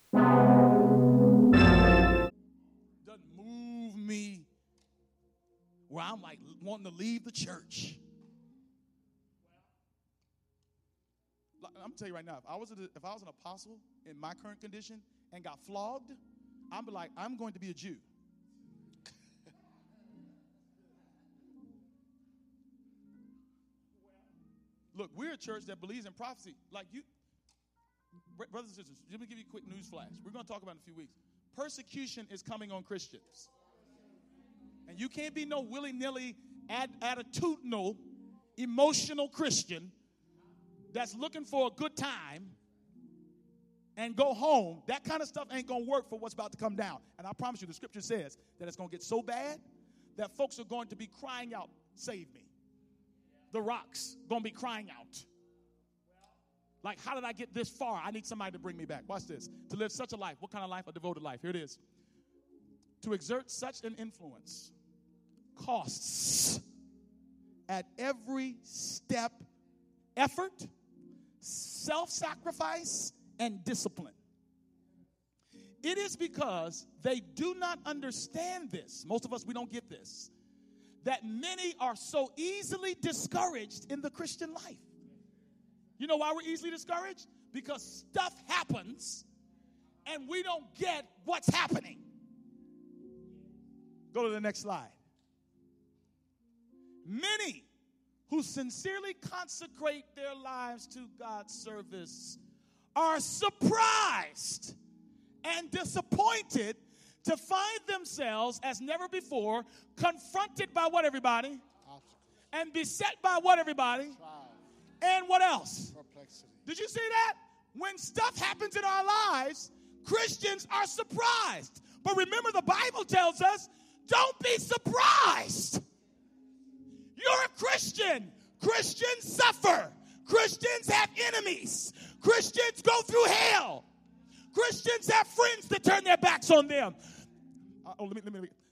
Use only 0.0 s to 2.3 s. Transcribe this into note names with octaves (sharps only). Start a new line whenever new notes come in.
C3 G#3 B3
A1 F#2 F3 E6 A6 E7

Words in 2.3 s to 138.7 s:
doesn't move me where I'm like wanting to leave the church. I'm tell you right now, if I was a, if I was an apostle in my current condition and got flogged, I'm like, I'm going to be a Jew. Look, we're a church that believes in prophecy. Like you, brothers and sisters, let me give you a quick news flash. We're going to talk about in a few weeks. Persecution is coming on Christians. And you can't be no willy nilly, ad- attitudinal, emotional Christian that's looking for a good time and go home. That kind of stuff ain't going to work for what's about to come down. And I promise you, the scripture says that it's going to get so bad that folks are going to be crying out, Save me the rocks gonna be crying out. Like, how did I get this far? I need somebody to bring me back. Watch this. To live such a life. What kind of life? A devoted life. Here it is. To exert such an influence costs at every step effort, self sacrifice, and discipline. It is because they do not understand this. Most of us, we don't get this that many are so easily discouraged in the Christian life. You know why we're easily discouraged? Because stuff happens and we don't get what's happening. Go to the next slide. Many who sincerely consecrate their lives to God's service are surprised and disappointed to find themselves as never before confronted by what everybody? And beset by what everybody? And what else? Perplexity. Did you see that? When stuff happens in our lives christians are surprised. But remember the bible tells us don't be surprised. You're a christian. Christians suffer. Christians have enemies. Christians go through hell. Christians have friends that turn their backs on them. Oh, let me, let me, let me.